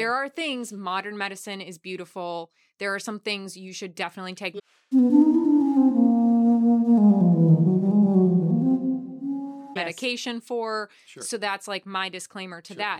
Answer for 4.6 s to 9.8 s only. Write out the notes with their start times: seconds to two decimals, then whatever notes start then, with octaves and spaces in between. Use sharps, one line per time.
4.92 C4
4.99 B3
5.11 D4
5.22 D#4
5.34 E4
5.45 D4
5.61 C#4
5.77 C4
5.93 A#3
6.86 A#3
6.98 G#3
7.10 G3
7.21 F3
7.33 E3
7.48 D#3
7.64 F#3
7.80 G3
7.91 G#3
8.03 G3
8.14 F#3
8.27 F3
8.39 E3
8.50 A#3
8.62 C4
9.20 C#4